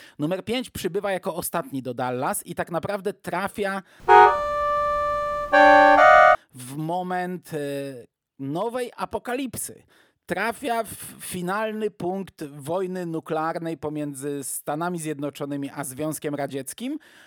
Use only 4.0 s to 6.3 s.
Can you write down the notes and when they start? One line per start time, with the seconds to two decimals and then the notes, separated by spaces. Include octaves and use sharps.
4.08 F#4 G#4 A#4
4.26 D5
5.53 D4 C#5 D5 G5
5.97 D5 D#5 F5 F#5